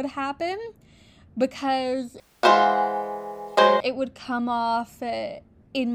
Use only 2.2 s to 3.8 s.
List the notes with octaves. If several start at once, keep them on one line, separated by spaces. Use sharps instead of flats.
E3 G#3 C5 F5 F#5
F#3 G#3 C5